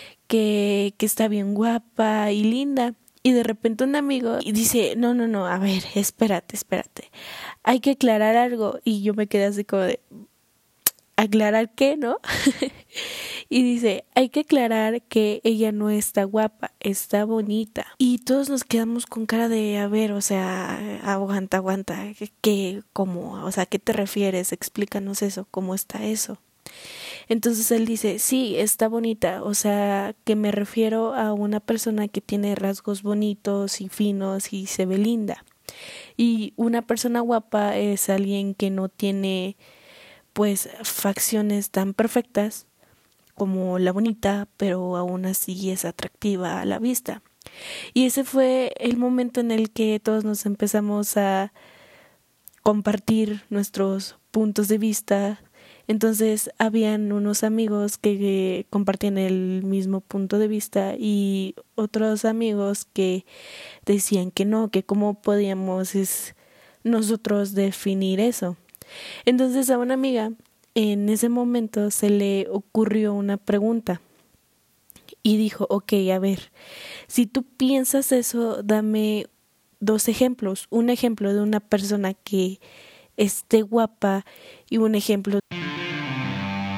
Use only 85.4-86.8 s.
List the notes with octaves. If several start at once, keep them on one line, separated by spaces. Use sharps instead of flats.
F3
D3
F3
D3
C3
G2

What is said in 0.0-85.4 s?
que, que está bien guapa y linda. Y de repente un amigo dice, no, no, no, a ver, espérate, espérate. Hay que aclarar algo. Y yo me quedé así como de, ¿aclarar qué, no? y dice, hay que aclarar que ella no está guapa, está bonita. Y todos nos quedamos con cara de, a ver, o sea, aguanta, aguanta, ¿qué, cómo? O sea, ¿qué te refieres? Explícanos eso, ¿cómo está eso? Entonces él dice, sí, está bonita, o sea, que me refiero a una persona que tiene rasgos bonitos y finos y se ve linda. Y una persona guapa es alguien que no tiene pues facciones tan perfectas como la bonita, pero aún así es atractiva a la vista. Y ese fue el momento en el que todos nos empezamos a compartir nuestros puntos de vista. Entonces habían unos amigos que compartían el mismo punto de vista y otros amigos que decían que no, que cómo podíamos es nosotros definir eso. Entonces a una amiga en ese momento se le ocurrió una pregunta y dijo, ok, a ver, si tú piensas eso, dame dos ejemplos. Un ejemplo de una persona que esté guapa y un ejemplo